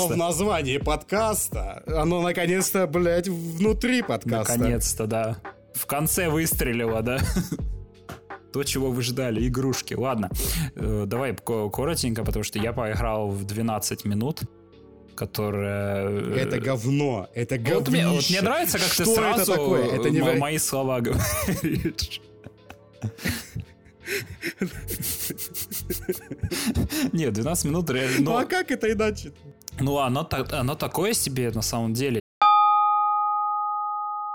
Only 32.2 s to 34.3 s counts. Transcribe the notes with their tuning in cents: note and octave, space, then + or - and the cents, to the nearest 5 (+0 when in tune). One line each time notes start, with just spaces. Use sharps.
G#5 +5 D#6 +0